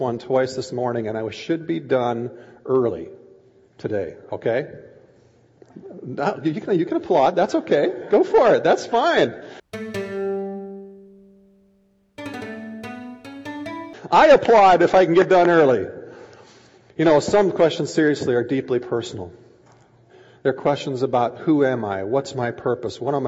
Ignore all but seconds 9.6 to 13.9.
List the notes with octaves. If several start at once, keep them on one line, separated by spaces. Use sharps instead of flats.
A3
G3
D4
C#4
B3
A3
B3
C#4
D4
E4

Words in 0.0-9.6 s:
one twice this morning and I should be done early today, okay? You can, you can applaud. That's okay. Go for it. That's fine.